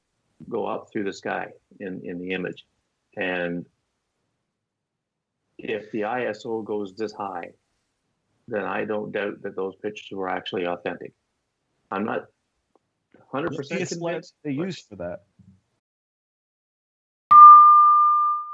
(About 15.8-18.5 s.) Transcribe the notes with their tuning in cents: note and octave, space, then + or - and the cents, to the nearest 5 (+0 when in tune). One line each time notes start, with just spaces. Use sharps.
D6 +35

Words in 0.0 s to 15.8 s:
go up through the sky in, in the image. And if the ISO goes this high, then I don't doubt that those pictures were actually authentic. I'm not 100% What DSLR convinced. they but- use for that?